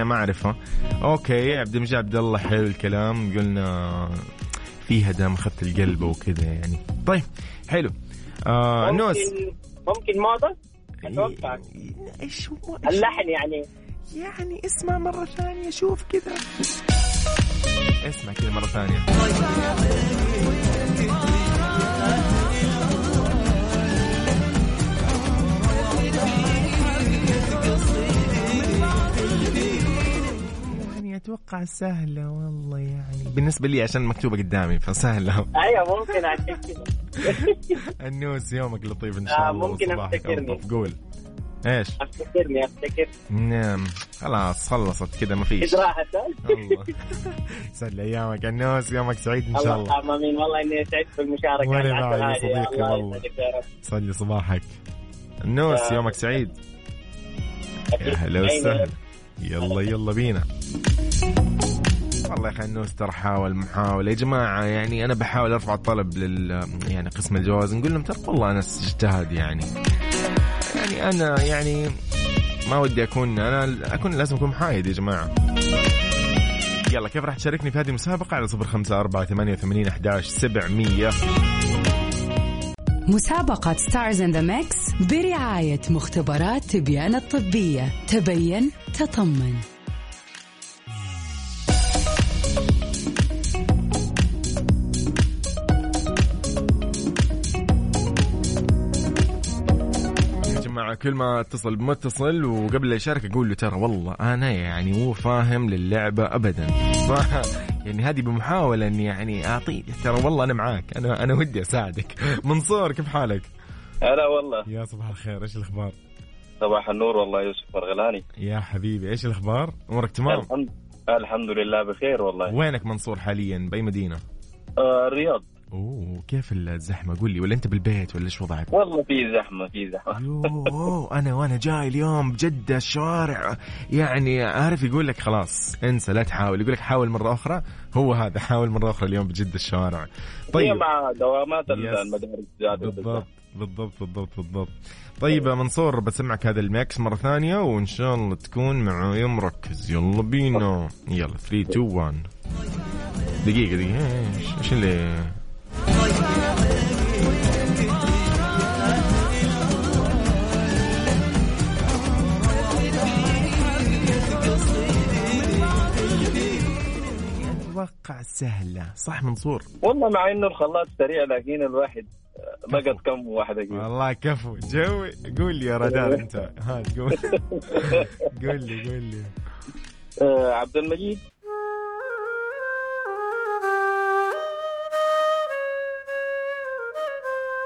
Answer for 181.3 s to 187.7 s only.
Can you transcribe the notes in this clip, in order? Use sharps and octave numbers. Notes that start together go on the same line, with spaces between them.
G#4
C5
A#4
G#4
A#4
C#5
C5
G4
G#4
A#4
G#4
G4
D#5
D#5
C#5
C#5
C5
A#4
D#5
C#5
C5